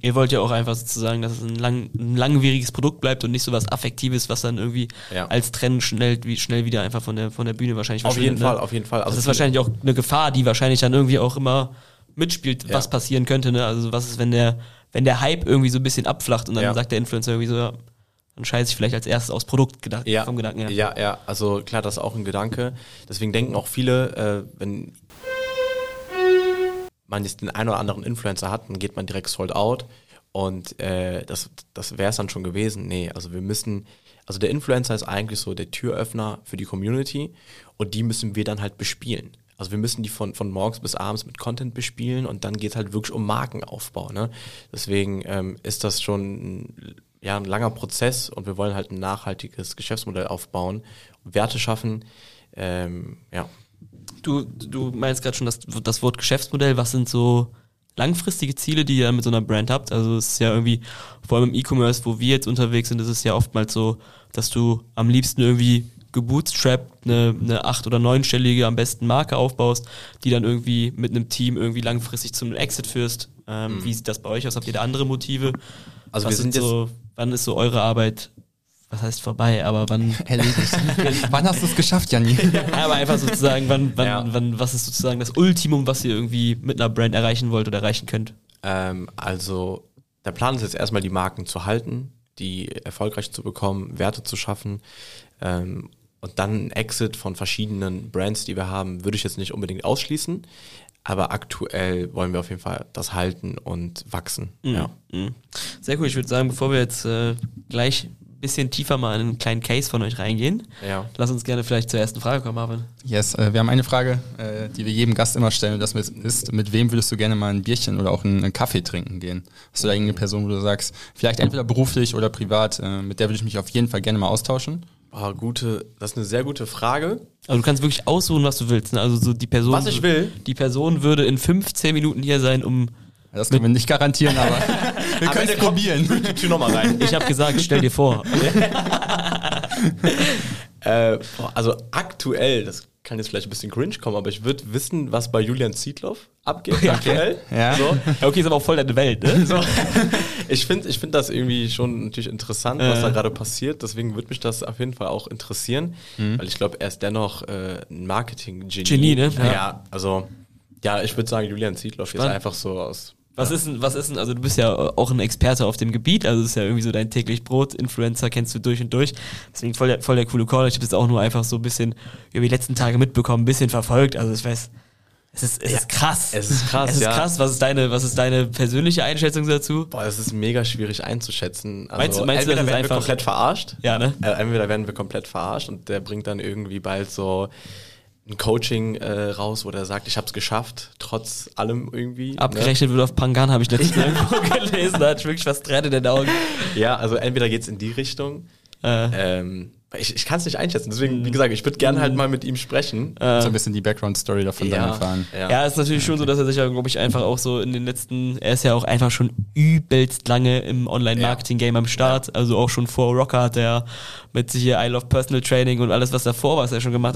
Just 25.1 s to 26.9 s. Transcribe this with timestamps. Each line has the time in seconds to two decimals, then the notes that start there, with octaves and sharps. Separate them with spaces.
25.24 C5
26.11 F#4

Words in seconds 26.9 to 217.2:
man jetzt den einen oder anderen Influencer hat, dann geht man direkt sold out und äh, das, das wäre es dann schon gewesen. Nee, also wir müssen, also der Influencer ist eigentlich so der Türöffner für die Community und die müssen wir dann halt bespielen. Also wir müssen die von, von morgens bis abends mit Content bespielen und dann geht halt wirklich um Markenaufbau. Ne? Deswegen ähm, ist das schon ein, ja, ein langer Prozess und wir wollen halt ein nachhaltiges Geschäftsmodell aufbauen, Werte schaffen. Ähm, ja. Du, du meinst gerade schon das, das Wort Geschäftsmodell, was sind so langfristige Ziele, die ihr mit so einer Brand habt? Also es ist ja irgendwie, vor allem im E-Commerce, wo wir jetzt unterwegs sind, ist es ja oftmals so, dass du am liebsten irgendwie gebootstrapped eine, eine acht- oder neunstellige am besten Marke aufbaust, die dann irgendwie mit einem Team irgendwie langfristig zum Exit führst. Ähm, mhm. Wie sieht das bei euch aus? Habt ihr da andere Motive? Also Was wir sind so, wann ist so eure Arbeit was heißt vorbei, aber wann erledigt? wann hast du es geschafft, Janni? aber einfach sozusagen, wann, wann, ja. wann, was ist sozusagen das Ultimum, was ihr irgendwie mit einer Brand erreichen wollt oder erreichen könnt? Ähm, also der Plan ist jetzt erstmal die Marken zu halten, die erfolgreich zu bekommen, Werte zu schaffen. Ähm, und dann ein Exit von verschiedenen Brands, die wir haben, würde ich jetzt nicht unbedingt ausschließen. Aber aktuell wollen wir auf jeden Fall das halten und wachsen. Mhm. Ja. Mhm. Sehr cool. Ich würde sagen, bevor wir jetzt äh, gleich bisschen tiefer mal in einen kleinen Case von euch reingehen. Ja. Lass uns gerne vielleicht zur ersten Frage kommen, Marvin. Yes, äh, wir haben eine Frage, äh, die wir jedem Gast immer stellen und das ist, mit wem würdest du gerne mal ein Bierchen oder auch einen, Kaffee trinken gehen? Hast du da irgendeine Person, wo du sagst, vielleicht entweder beruflich oder privat, äh, mit der würde ich mich auf jeden Fall gerne mal austauschen? Oh, gute, das ist eine sehr gute Frage. Also du kannst wirklich aussuchen, was du willst. Ne? Also so die Person. Was ich will. Die Person würde in 15 Minuten hier sein, um. Das können wir nicht garantieren, aber wir können es probieren. Die Tür nochmal rein. Ich habe gesagt, stell dir vor. äh, also aktuell, das kann jetzt vielleicht ein bisschen cringe kommen, aber ich würde wissen, was bei Julian Zietloff abgeht ja, aktuell. Ja. So. ja, okay, ist aber auch voll deine Welt, ne? So. ich finde ich find das irgendwie schon natürlich interessant, was äh. da gerade passiert. Deswegen würde mich das auf jeden Fall auch interessieren, mhm. weil ich glaube, er ist dennoch äh, ein Marketing-Genie. Genie, ne? Ja, ja also ja, ich würde sagen, Julian Zietloff ist einfach so aus was ist denn, was ist denn, also du bist ja auch ein Experte auf dem Gebiet, also ist ja irgendwie so dein täglich Brot, Influencer kennst du durch und durch. Deswegen voll der, voll der coole Call. Ich habe das auch nur einfach so ein bisschen über die letzten Tage mitbekommen, ein bisschen verfolgt. Also ich weiß, es ist, es ja, ist krass. Es ist krass. Es ist ja. krass. Was ist deine, was ist deine persönliche Einschätzung dazu? Boah, es ist mega schwierig einzuschätzen. Also meinst du, meinst entweder du, werden wir komplett verarscht. Ja, ne? Äh, entweder werden wir komplett verarscht und der bringt dann irgendwie bald so ein Coaching äh, raus, wo der sagt, ich habe es geschafft, trotz allem irgendwie. Ne? Abgerechnet ne? wird auf Pangan, habe ich letztens irgendwo gelesen, da hat wirklich was Tränen in den Augen. Ja, also entweder geht's in die Richtung. Äh. Ähm, ich, ich kann es nicht einschätzen. Deswegen, wie gesagt, ich würde gerne halt mal mit ihm sprechen. Äh, so ein bisschen die Background-Story davon ja, dann erfahren. Ja. ja, ist natürlich schon so, dass er sich ja, glaube ich, einfach auch so in den letzten, er ist ja auch einfach schon übelst lange im Online-Marketing-Game am Start. Also auch schon vor Rocker hat er mit sich hier I Love Personal Training und alles, was davor, was er schon gemacht